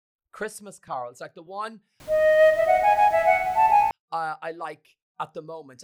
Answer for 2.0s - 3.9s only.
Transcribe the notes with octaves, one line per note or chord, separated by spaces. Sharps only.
D#5
E5
F#5
G#5
G#5
E5
F#5
A5
G#5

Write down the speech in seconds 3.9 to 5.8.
uh, I like at the moment.